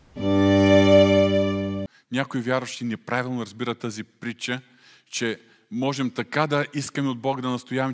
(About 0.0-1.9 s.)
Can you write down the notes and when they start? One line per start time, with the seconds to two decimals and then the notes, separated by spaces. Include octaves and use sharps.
0.20 G2 D5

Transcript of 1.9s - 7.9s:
някои вярващи неправилно разбират тази притча, че можем така да искаме от Бог да настояваме,